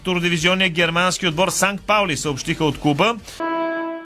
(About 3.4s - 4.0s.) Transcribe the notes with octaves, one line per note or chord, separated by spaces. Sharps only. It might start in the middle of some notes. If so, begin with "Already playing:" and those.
Already playing: E4